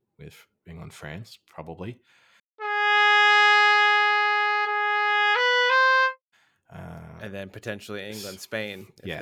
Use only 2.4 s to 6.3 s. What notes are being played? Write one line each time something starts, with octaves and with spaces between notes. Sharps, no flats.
G#4
G#4
B4
C5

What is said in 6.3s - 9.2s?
Uh, and then potentially England, Spain if yes.